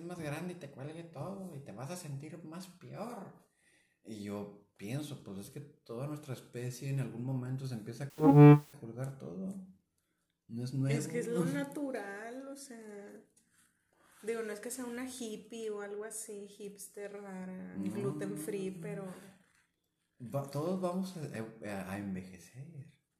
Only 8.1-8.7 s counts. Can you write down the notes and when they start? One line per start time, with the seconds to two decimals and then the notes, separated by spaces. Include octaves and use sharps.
8.21 D#3
8.26 C#4
8.32 D3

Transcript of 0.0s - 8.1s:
más grande y te cuelgue todo y te vas a sentir más peor. Y yo pienso, pues es que toda nuestra especie en algún momento se empieza a